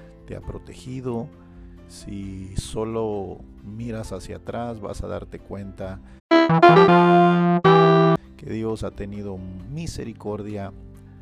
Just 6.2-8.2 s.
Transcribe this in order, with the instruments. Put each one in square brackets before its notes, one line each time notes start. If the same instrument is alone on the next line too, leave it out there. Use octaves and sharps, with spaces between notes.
[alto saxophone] E4
[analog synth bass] E3
[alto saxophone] F4
[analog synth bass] E3
[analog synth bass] F3 [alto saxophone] G4
[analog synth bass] F3 [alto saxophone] F4
[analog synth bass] E3 [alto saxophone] G4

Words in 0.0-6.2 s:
te ha protegido. Si solo miras hacia atrás vas a darte cuenta